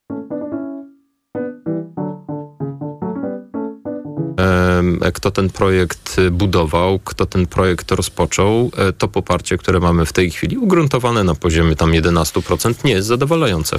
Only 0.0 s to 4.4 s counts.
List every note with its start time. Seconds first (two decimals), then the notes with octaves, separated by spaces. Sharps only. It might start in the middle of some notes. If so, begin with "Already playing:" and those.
0.10 A3 C#4
0.30 B3 D4
0.41 D4
0.52 C#4 E4
1.35 B3 D4
1.66 E3 G3
1.97 D3 F#3
2.29 D3
2.60 C#3
2.81 D3
3.02 F#3 A3
3.15 C#4
3.23 G3 B3
3.54 A3 C#4
3.85 B3 D4
4.05 D3
4.17 C#3 E3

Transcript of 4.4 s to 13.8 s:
kto ten projekt budował, kto ten projekt rozpoczął, to poparcie, które mamy w tej chwili, ugruntowane na poziomie tam 11%, nie jest zadowalające.